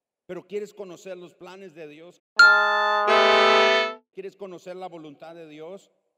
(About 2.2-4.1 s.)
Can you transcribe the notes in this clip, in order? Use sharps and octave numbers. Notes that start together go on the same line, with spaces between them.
G#3 A5 F6
A3 B3 G4 A4 E5